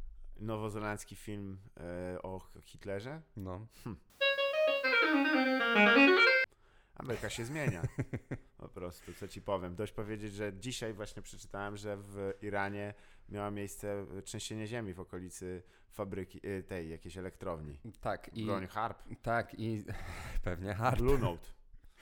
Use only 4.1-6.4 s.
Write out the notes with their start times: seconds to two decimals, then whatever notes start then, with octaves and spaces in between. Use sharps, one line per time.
4.21 C#5
4.38 C#5
4.53 D#5
4.67 C#5
4.83 C5
4.93 A#4
5.03 D#4
5.13 C#4
5.24 D#4
5.34 C4
5.45 C4
5.60 A#3
5.75 G#3
5.86 A#3
5.96 C#4
6.07 F#4
6.17 A#4
6.26 C5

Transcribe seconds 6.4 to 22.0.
Ameryka się zmienia. Po prostu, co ci powiem. Dość powiedzieć, że dzisiaj właśnie przeczytałem, że w Iranie miało miejsce trzęsienie ziemi w okolicy fabryki, e, tej jakiejś elektrowni. tak i... Broń Harp. Tak i... Pewnie hard. Blue Note.